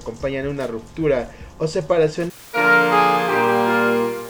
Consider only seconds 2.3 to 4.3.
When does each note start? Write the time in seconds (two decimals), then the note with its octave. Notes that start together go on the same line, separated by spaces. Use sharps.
2.53 D3 F3 A#3 A#4
2.90 G#4
3.27 A#2 G3 A#3 G4
3.64 F4